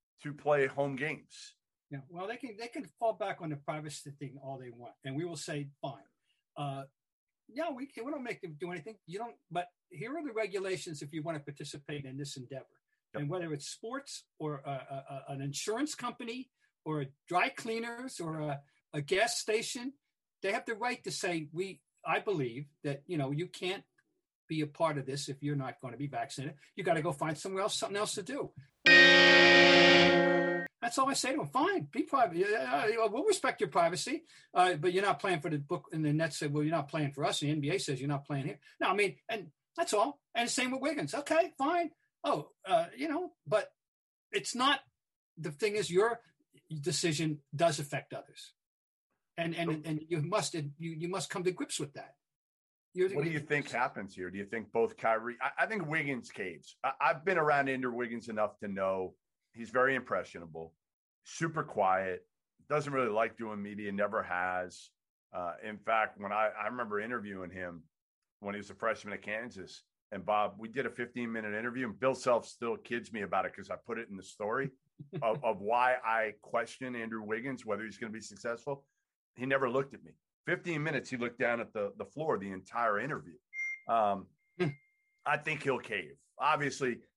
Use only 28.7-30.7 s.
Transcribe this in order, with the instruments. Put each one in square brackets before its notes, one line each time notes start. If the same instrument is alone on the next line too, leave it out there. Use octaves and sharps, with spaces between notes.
[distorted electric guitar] F2 D#5 [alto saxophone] F3 [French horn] C#4 [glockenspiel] G6 A#6